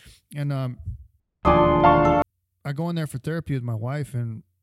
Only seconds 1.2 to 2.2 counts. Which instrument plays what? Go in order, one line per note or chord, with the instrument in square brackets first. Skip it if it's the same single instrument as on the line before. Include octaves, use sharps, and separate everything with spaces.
[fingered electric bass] E1 D#2 F3 [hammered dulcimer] D4 C6 [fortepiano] G#5 D6 D#6
[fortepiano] F5 A5 C#6
[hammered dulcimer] A4